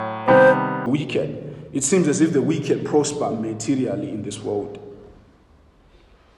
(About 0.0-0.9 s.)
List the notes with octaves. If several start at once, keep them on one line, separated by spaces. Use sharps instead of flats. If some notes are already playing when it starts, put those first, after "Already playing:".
Already playing: A2 F#3
C3 D#3 G3 B3 C5